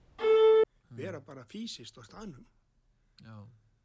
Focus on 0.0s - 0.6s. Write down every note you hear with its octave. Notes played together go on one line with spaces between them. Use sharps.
A4